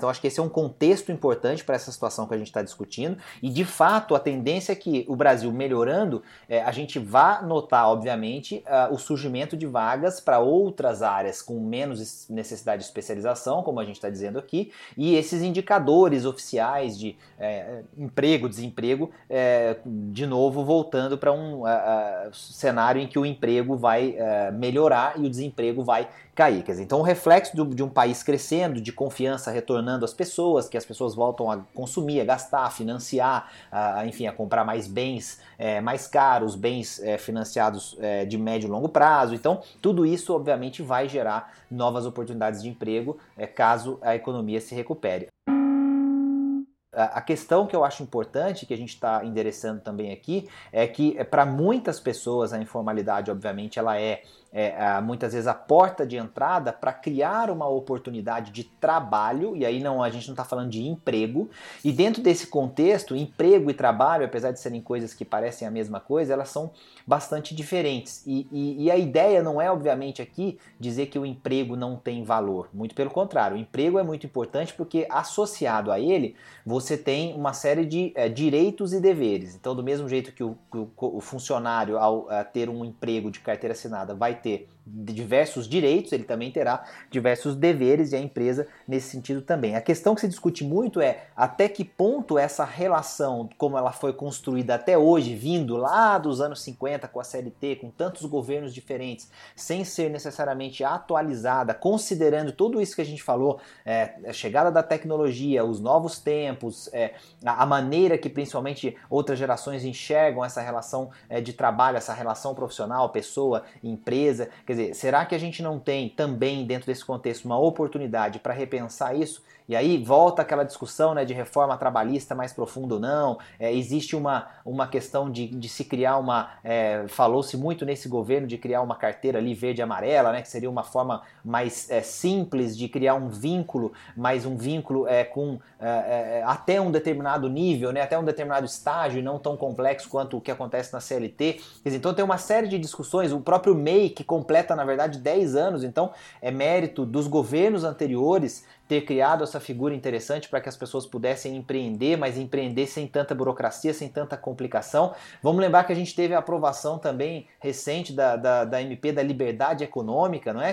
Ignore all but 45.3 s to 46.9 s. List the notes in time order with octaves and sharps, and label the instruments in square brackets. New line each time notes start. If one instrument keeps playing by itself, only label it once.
[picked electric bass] B3 C#4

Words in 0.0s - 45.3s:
Então, acho que esse é um contexto importante para essa situação que a gente está discutindo e, de fato, a tendência é que o Brasil melhorando, é, a gente vá notar, obviamente, uh, o surgimento de vagas para outras áreas com menos necessidade de especialização, como a gente está dizendo aqui, e esses indicadores oficiais de é, emprego, desemprego, é, de novo voltando para um uh, uh, cenário em que o emprego vai melhorar e o desemprego vai cair. Quer dizer, então o reflexo do, de um país crescendo, de confiança retornando às pessoas, que as pessoas voltam a consumir, a gastar, a financiar, enfim, a comprar mais bens é, mais caros, bens é, financiados é, de médio e longo prazo. Então, tudo isso obviamente vai gerar novas oportunidades de emprego é, caso a economia se recupere.